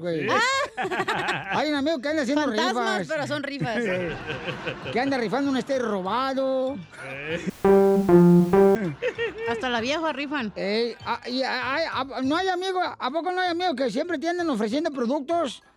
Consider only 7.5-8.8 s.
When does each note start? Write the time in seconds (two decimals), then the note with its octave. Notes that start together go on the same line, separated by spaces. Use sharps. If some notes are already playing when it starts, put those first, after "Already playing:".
7.65 G3
8.09 F3
8.53 G3